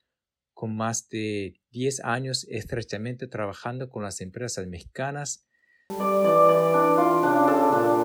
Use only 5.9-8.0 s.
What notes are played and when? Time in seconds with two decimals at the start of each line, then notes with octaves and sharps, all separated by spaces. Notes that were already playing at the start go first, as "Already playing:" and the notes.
Already playing: G3 A4
6.00 D5
6.24 E3 D5
6.48 D5
6.74 D4
6.98 F4
7.23 C#3 D4
7.48 A4
7.72 A#2 D4